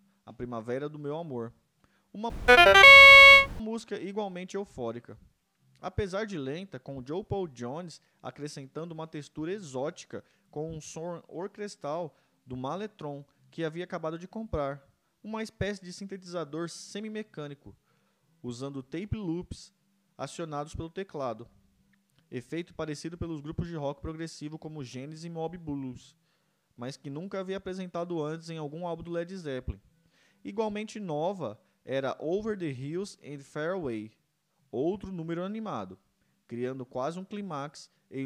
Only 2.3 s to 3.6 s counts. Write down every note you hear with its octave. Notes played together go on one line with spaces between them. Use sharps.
B3
F4
G3
G4
C#5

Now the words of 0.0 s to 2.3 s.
a primavera do meu amor. Uma